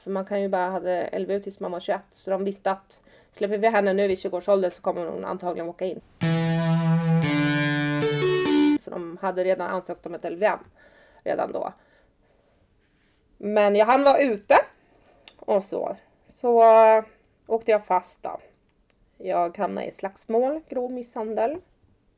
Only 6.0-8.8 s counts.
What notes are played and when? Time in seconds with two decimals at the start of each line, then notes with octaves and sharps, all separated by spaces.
6.23 E3
7.23 D3
8.02 A4
8.22 F#4
8.46 D4